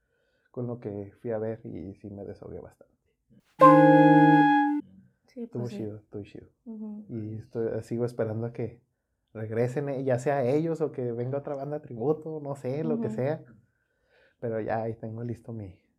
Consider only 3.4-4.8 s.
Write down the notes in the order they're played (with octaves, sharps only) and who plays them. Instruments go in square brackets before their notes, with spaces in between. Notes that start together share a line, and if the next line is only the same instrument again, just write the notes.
[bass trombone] D#3 [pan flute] D4 [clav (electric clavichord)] C5 [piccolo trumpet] G#5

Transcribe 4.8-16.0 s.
Sí, pues sí. chido, estuvo chido. Y estoy, sigo esperando a que regresen, eh, ya sea ellos o que venga otra banda tributo, no sé, lo que sea. Pero ya ahí tengo listo mi,